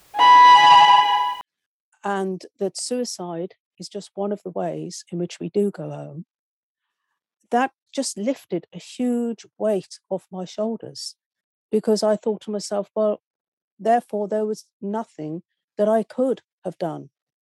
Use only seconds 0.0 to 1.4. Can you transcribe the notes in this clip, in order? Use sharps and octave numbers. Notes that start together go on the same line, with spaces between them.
G#5 B5